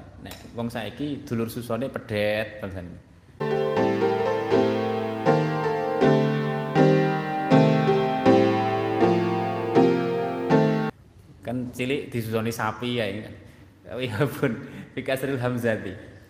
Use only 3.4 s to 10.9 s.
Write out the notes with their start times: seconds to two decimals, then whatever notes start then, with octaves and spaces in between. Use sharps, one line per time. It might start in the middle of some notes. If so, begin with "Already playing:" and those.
Already playing: D3 A3 G4 A4 C5
3.51 G4
3.76 A2 G3 C4 A4
4.01 G4 A#4
4.20 A#4
4.25 A4 C5
4.50 A2 A3 C4 G4 A#4
5.26 D#3 A#3 A4 C5
5.64 A4
6.01 D3 A3 C4 G4
6.75 D#3 G3 C4
7.51 C3 D#3 A3 C4
7.87 G4
8.26 A2 G3 C4
9.01 A2 F3 A#3
9.75 C3 F3 A#3 G4 A#4
10.50 D#3 A3 C4 A4